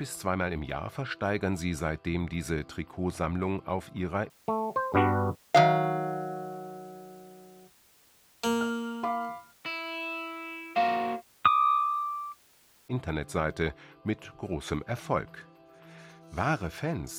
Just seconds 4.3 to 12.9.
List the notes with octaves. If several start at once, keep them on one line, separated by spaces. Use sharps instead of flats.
A3
C5
G2 G3 B3 D4 F#4
D#3 F#3 F5
A#3
F6
F5 B5 D6
E4
A#3 F#4 C5 F5
D6 D#6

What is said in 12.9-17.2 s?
Internetseite mit großem Erfolg. Wahre Fans